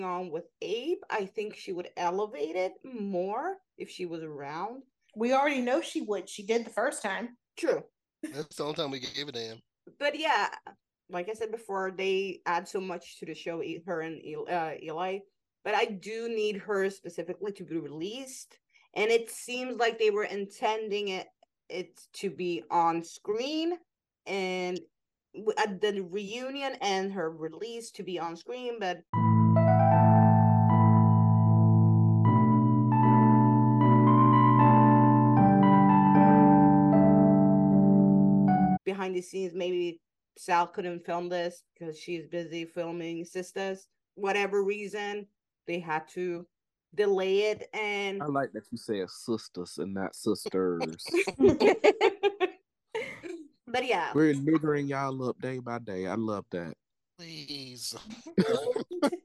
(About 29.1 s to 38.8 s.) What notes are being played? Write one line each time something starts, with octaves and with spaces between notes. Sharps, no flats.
A2 E3 A3 B5
E5
F#5
G5
A2 E3 A3 A5
A2 E3 A3 B5
A2 E3 A3
B2 A3 D4 B5
A5
B2 A3 D4 B5
B2 A3 D4 B5
C6
B5
B2 A3 D4 A5
D2 D3 G3 D4 G5
B5
A5
D2 D3 G3 D4 G5
D2 D3 G3 D4 E5
D2 D3 G3 D4
C2 C3 F#3 F#5